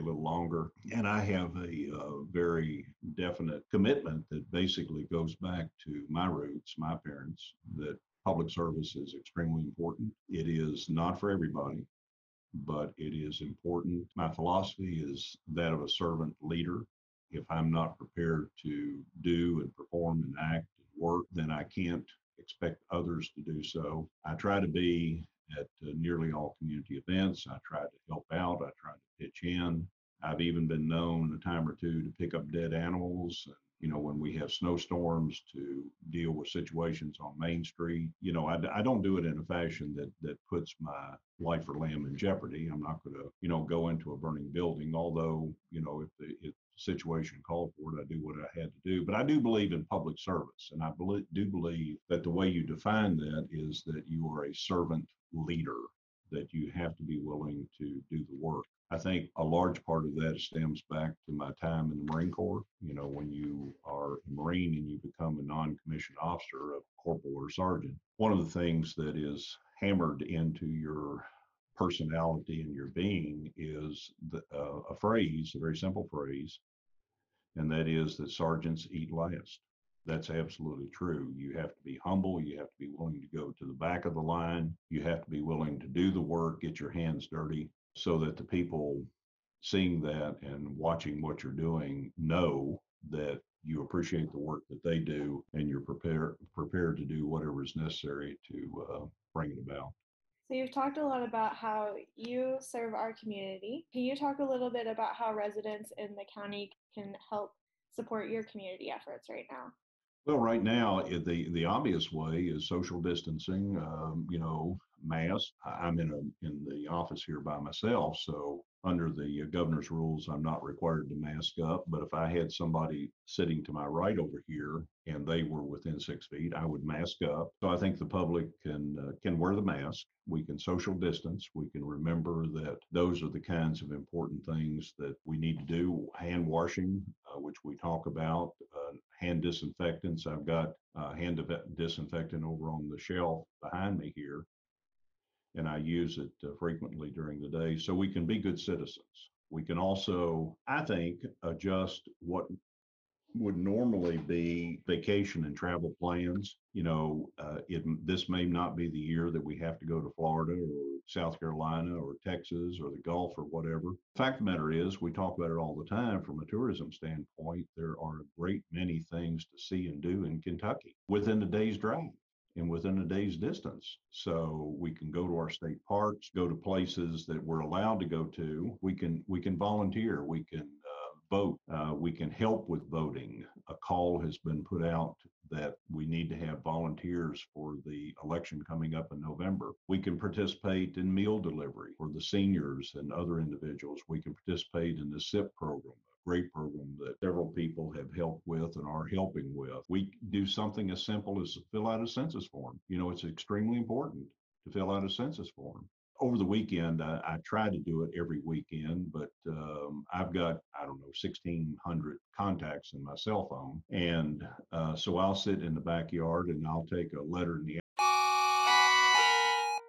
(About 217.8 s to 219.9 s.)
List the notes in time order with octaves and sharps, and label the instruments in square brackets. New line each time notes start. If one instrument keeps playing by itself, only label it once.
[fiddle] F#4 D6 [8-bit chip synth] G#5
[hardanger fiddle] F#5 B5
[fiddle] A#4 [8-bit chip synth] G#5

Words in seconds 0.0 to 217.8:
little longer. And I have a uh, very definite commitment that basically goes back to my roots, my parents, that public service is extremely important. It is not for everybody, but it is important. My philosophy is that of a servant leader. If I'm not prepared to do and perform and act and work, then I can't expect others to do so. I try to be at uh, nearly all community events. I try to help out. I try to pitch in. I've even been known a time or two to pick up dead animals. And, You know, when we have snowstorms, to deal with situations on Main Street. You know, I, I don't do it in a fashion that that puts my life or limb in jeopardy. I'm not going to, you know, go into a burning building. Although, you know, if the if situation called for it, I do what I had to do. But I do believe in public service, and I do believe that the way you define that is that you are a servant leader, that you have to be willing to do the work. I think a large part of that stems back to my time in the Marine Corps. You know, when you are a Marine and you become a non commissioned officer, a corporal or sergeant, one of the things that is hammered into your personality and your being is the, uh, a phrase, a very simple phrase, and that is that sergeants eat last. That's absolutely true. You have to be humble. You have to be willing to go to the back of the line. You have to be willing to do the work, get your hands dirty, so that the people seeing that and watching what you're doing know that you appreciate the work that they do and you're prepared prepared to do whatever is necessary to uh, bring it about. So you've talked a lot about how you serve our community. Can you talk a little bit about how residents in the county can help support your community efforts right now? Well, right now, the the obvious way is social distancing. Um, you know, mask. I'm in a in the office here by myself, so under the uh, governor's rules, I'm not required to mask up. But if I had somebody sitting to my right over here and they were within six feet, I would mask up. So I think the public can uh, can wear the mask. We can social distance. We can remember that those are the kinds of important things that we need to do. Hand washing, uh, which we talk about, uh, hand disinfectants. I've got uh, hand disinfectant over on the shelf behind me here and I use it uh, frequently during the day. So we can be good citizens. We can also, I think, adjust what would normally be vacation and travel plans. You know, uh, it, this may not be the year that we have to go to Florida or South Carolina or Texas or the Gulf or whatever. Fact of the matter is, we talk about it all the time from a tourism standpoint. There are a great many things to see and do in Kentucky within a day's drive and within a day's distance. So we can go to our state parks, go to places that we're allowed to go to. We can we can volunteer. We can uh, vote. Uh, we can help with voting. A call has been put out that we need to have volunteers for the election coming up in November. We can participate in meal delivery for the seniors and other individuals. We can participate in the SIP program great program that several people have helped with and are helping with. We do something as simple as fill out a census form. You know, it's extremely important to fill out a census form. Over the weekend, I, I try to do it every weekend, but um, I've got, I don't know, 1,600 contacts in my cell phone. And uh, so I'll sit in the backyard and I'll take a letter in the